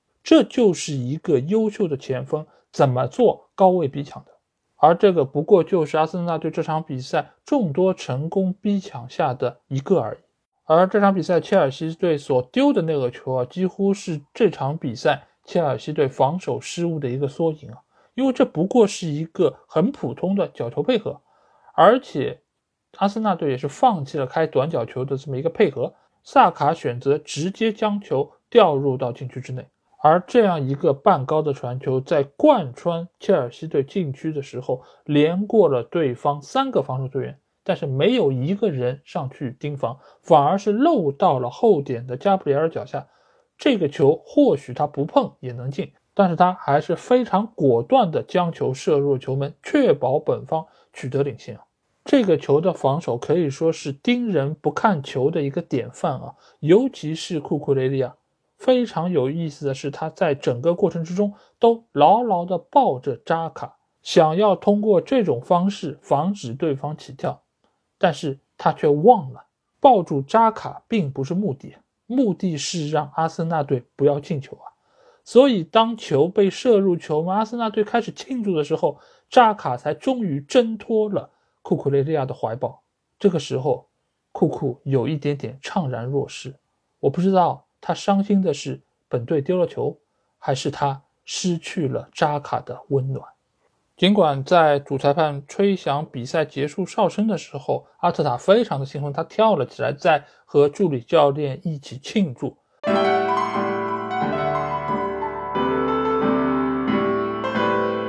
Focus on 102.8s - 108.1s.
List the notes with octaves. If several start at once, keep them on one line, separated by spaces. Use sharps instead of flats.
D5
A2 G3 E5
G5
F#5
B5
C6
A2 G3 C6
B5
F#5
D2 D3 G3 G5
E5
F#5
C6
B5
D2 D3 G3 B5
A5
D2 C3 G3 B4
A4
A4
A4
D2 C3 G3
A2 G3
C5
A2 G3 B4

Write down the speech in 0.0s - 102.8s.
这就是一个优秀的前锋怎么做高位逼抢的，而这个不过就是阿森纳队这场比赛众多成功逼抢下的一个而已。而这场比赛，切尔西队所丢的那个球啊，几乎是这场比赛切尔西队防守失误的一个缩影啊！因为这不过是一个很普通的角球配合，而且阿森纳队也是放弃了开短角球的这么一个配合，萨卡选择直接将球掉入到禁区之内，而这样一个半高的传球，在贯穿切尔西队禁区的时候，连过了对方三个防守队员。但是没有一个人上去盯防，反而是漏到了后点的加布里尔脚下。这个球或许他不碰也能进，但是他还是非常果断的将球射入球门，确保本方取得领先！这个球的防守可以说是盯人不看球的一个典范啊！尤其是库库雷利亚，非常有意思的是，他在整个过程之中都牢牢的抱着扎卡，想要通过这种方式防止对方起跳。但是他却忘了，抱住扎卡并不是目的，目的是让阿森纳队不要进球啊。所以当球被射入球门，阿森纳队开始庆祝的时候，扎卡才终于挣脱了库库雷利亚的怀抱。这个时候，库库有一点点怅然若失。我不知道他伤心的是本队丢了球，还是他失去了扎卡的温暖。尽管在主裁判吹响比赛结束哨声的时候，阿特塔非常的兴奋，他跳了起来，在和助理教练一起庆祝。